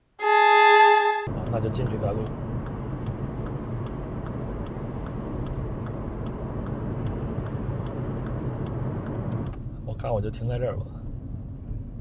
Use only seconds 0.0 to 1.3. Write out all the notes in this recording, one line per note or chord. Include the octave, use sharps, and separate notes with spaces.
G#4 A5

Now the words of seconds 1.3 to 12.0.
那就进去再录。我看我就停在这儿吧，